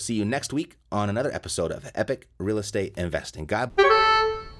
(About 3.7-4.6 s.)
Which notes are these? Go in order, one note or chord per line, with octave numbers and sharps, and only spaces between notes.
G4
C#5
A4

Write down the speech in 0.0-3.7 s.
see you next week on another episode of Epic Real Estate Investing. God